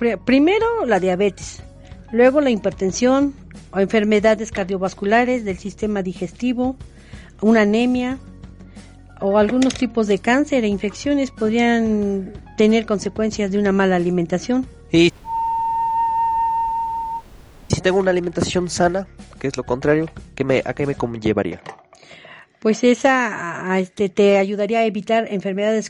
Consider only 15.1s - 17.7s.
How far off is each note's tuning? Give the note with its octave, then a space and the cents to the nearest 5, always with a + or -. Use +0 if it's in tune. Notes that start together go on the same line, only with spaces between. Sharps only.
A#5 -40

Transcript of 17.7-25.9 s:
si tengo una alimentación sana, que es lo contrario, ¿qué me, ¿a qué me conllevaría? Pues esa este, te ayudaría a evitar enfermedades